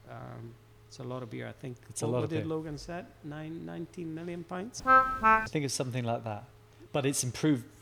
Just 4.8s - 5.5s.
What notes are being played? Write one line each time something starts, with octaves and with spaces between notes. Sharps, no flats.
C4
A3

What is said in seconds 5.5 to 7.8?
I think it's something like that. But it's improved